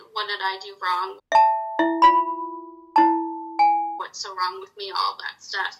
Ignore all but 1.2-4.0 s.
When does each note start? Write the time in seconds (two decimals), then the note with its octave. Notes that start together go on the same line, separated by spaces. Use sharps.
1.32 E5 A5
1.79 E4 E5
2.02 F4 B5
2.96 E4 A5
3.59 G#5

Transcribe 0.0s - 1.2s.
what did I do wrong?